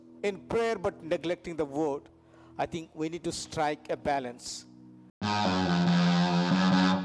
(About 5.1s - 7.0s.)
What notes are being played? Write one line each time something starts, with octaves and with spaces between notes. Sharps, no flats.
G#2
F#2
F2
F2
F#2
F#2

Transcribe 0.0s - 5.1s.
in prayer but neglecting the word. I think we need to strike a balance.